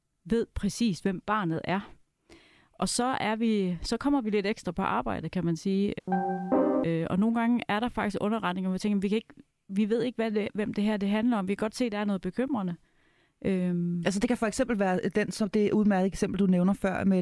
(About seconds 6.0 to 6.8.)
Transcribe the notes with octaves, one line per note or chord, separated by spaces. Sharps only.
F#3 G5
C4 D4 D#4 G4 C5 D5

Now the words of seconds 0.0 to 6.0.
ved præcis, hvem barnet er. Og så, er vi, så kommer vi lidt ekstra på arbejde, kan man sige.